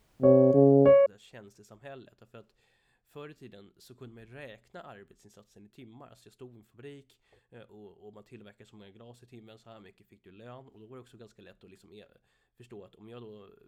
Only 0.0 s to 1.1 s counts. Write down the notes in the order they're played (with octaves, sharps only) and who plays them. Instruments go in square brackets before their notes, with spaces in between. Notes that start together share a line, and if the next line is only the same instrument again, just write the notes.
[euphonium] C3 [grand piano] C#5
[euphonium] C#3
[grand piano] C#5